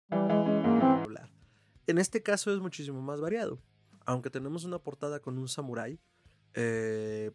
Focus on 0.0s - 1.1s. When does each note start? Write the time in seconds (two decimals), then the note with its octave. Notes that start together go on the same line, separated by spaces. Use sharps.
0.12 E3 G3
0.29 E3 G#3
0.46 G#3 C#4
0.64 G#2 A#3
0.80 E3 C4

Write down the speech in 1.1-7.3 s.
hablar. En este caso es muchísimo más variado. Aunque tenemos una portada con un samurái, Eh,